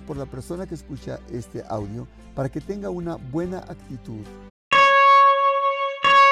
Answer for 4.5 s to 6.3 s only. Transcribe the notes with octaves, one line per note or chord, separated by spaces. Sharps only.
C#5
C#5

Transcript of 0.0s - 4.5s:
por la persona que escucha este audio para que tenga una buena actitud